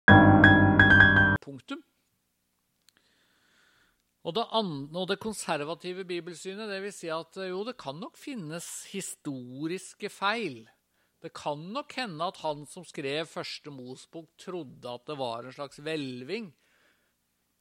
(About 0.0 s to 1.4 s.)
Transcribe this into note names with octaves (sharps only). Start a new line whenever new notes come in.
G#1 G2 D#3 G3 G#6
G#6
G#6
G6
G#6
G6